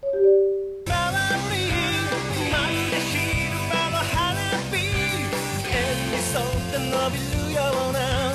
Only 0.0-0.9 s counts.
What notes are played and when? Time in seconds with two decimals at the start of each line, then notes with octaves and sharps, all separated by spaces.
0.03 C#5
0.13 G4
0.24 D5